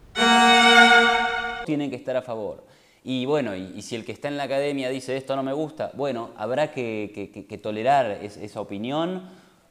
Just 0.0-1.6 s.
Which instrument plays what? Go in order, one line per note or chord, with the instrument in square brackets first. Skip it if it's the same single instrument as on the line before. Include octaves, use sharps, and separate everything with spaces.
[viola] A#3 F#5